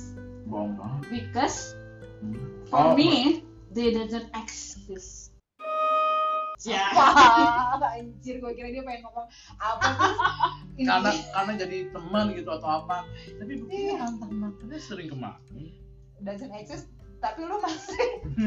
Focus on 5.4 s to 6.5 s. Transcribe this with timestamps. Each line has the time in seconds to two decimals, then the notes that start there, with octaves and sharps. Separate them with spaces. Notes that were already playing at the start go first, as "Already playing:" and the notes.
5.63 D#5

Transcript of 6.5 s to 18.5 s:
Ya. Wah, anjir gue kira dia pengen ngomong apa sih? Karena karena jadi teman gitu atau apa tapi begini Iya. mantan mantannya sering kemari doesn't exist tapi lu masih.